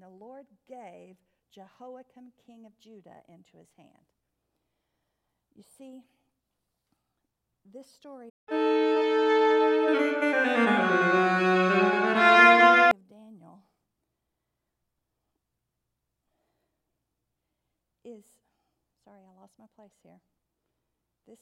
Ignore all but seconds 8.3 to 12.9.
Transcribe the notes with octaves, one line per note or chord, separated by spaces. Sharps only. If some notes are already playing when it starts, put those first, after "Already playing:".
D#4 A4
D#4
D#4
C#4
D4
D4
C4
B3
A#3
G#3
F#3 F#4
F3
F3
F#3
G3
G#3
G#3
A3
A3 F4
A#3
B3 F4